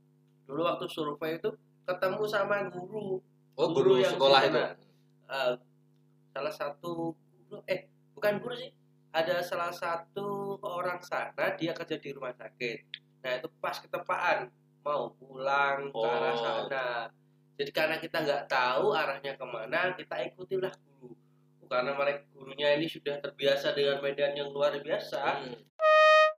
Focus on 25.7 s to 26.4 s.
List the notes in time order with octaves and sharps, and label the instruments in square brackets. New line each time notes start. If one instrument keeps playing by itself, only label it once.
[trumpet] D#5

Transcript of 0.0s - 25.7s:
dulu waktu survei itu ketemu sama guru Oh Guru guru yang sekolah itu. eh, salah satu guru eh bukan guru sih ada salah satu orang sana dia kerja di rumah sakit nah itu pas ketepaan. Mau pulang ke arah Oh. sana. Jadi karena kita nggak tahu arahnya ke mana kita ikutilah guru. Karena mereka gurunya ini sudah terbiasa dengan medan yang luar biasa Hmm.